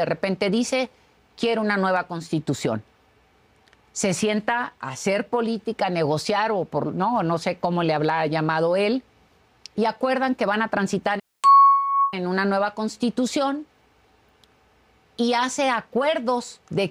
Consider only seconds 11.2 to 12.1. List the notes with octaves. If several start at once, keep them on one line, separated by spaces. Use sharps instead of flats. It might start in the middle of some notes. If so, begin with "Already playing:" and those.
C#6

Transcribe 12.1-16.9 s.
en una nueva constitución y hace acuerdos de